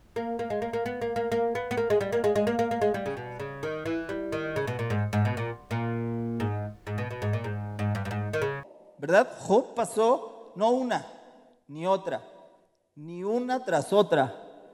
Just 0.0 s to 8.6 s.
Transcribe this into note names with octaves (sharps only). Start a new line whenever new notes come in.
A#3
A#3
G#3
A#3
A#3
B3
A#3
A#3
A#3
B3
B3
A#3
G#3
G3
A#3
G#3
G#3
A#3
A#3
A#3
G#3
G3
C#3
B2
C#3
D#3
E3
G3
D#3
C#3
B2
A#2
G#2
G#2
B2
A#2
A#2
G#2
G#2
B2
B2
G#2
A#2
G#2
G#2
G2
G2
G#2
D#3
C#3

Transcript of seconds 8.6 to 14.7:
¿verdad? Job pasó no una, ni otra, ni una tras otra.